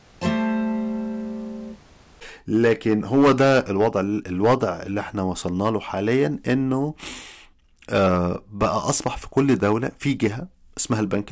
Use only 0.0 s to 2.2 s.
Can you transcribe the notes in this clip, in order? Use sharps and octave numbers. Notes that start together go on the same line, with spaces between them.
G3 A3 G4 C5 A5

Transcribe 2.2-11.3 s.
لكن هو ده الوضع الوضع اللي إحنا وصلنا له حاليا إنه آه بقى أصبح في كل دولة في جهة اسمها البنك